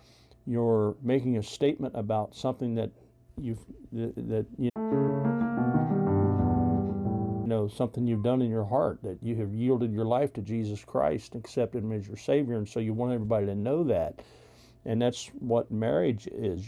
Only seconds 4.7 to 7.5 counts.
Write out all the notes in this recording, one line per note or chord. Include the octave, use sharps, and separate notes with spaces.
A3
C#3
C#3
A#3
A#3
B2
D#3
G3
G2
B2
E2
E2
G3
G3
A2